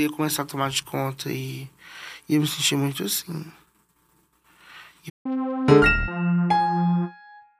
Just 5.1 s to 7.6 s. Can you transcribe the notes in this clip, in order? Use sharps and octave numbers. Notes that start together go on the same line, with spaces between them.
C4
D3 G#3
D#1 F6 A#6 E7
F3
G#5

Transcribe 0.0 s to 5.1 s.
ia começar a tomar de conta e, e eu me senti muito assim. E